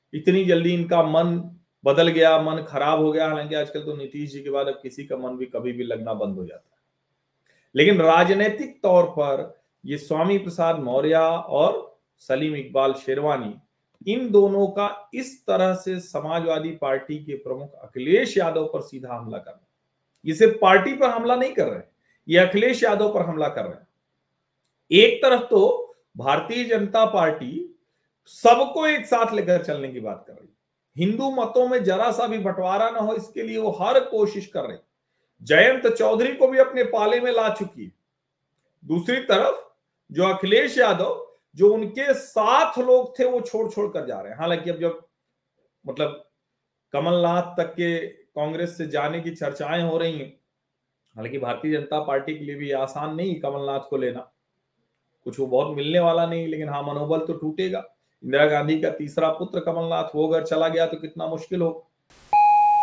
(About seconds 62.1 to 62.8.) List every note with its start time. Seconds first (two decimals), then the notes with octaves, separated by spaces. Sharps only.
62.33 G#5